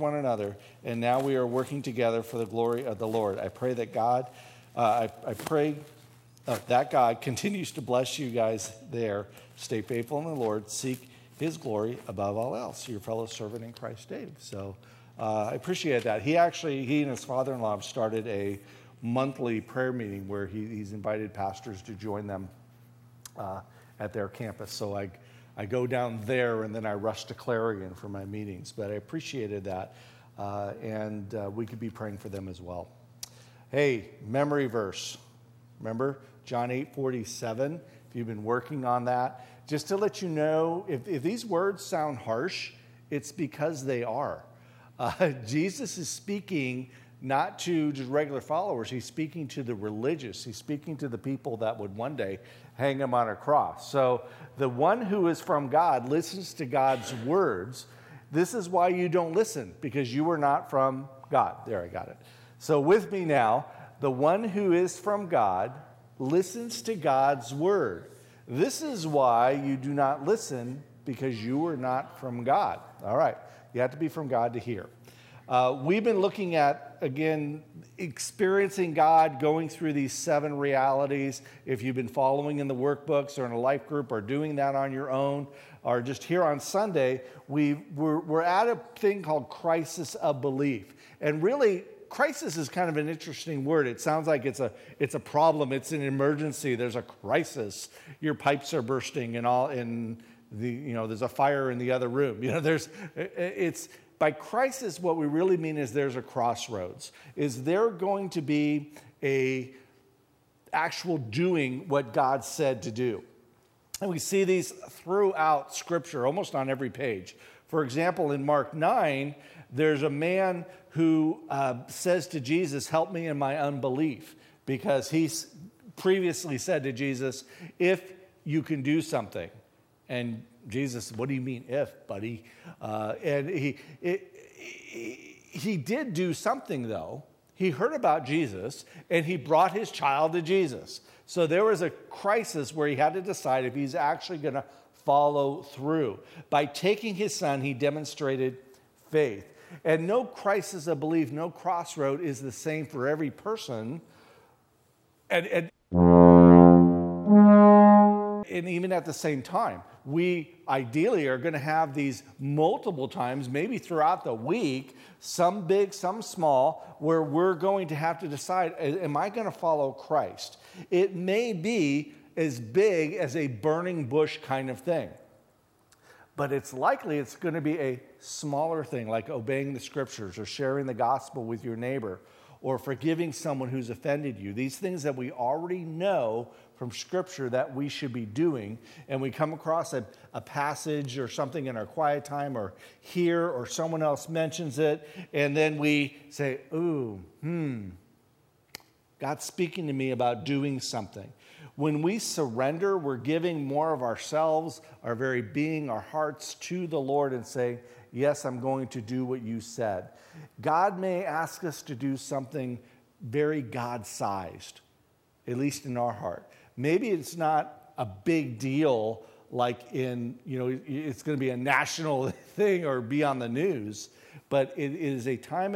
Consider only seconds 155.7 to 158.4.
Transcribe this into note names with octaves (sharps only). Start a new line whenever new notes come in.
F2
G#3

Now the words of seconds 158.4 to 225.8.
and, even at the same time, we ideally are going to have these multiple times, maybe throughout the week, some big, some small, where we're going to have to decide am I going to follow Christ? It may be as big as a burning bush kind of thing. But it's likely it's going to be a smaller thing like obeying the scriptures or sharing the gospel with your neighbor or forgiving someone who's offended you. These things that we already know from Scripture that we should be doing, and we come across a, a passage or something in our quiet time or hear or someone else mentions it, and then we say, Ooh, hmm, God's speaking to me about doing something. When we surrender, we're giving more of ourselves, our very being, our hearts to the Lord and saying, Yes, I'm going to do what you said. God may ask us to do something very God sized, at least in our heart. Maybe it's not a big deal like in, you know, it's going to be a national thing or be on the news, but it is a time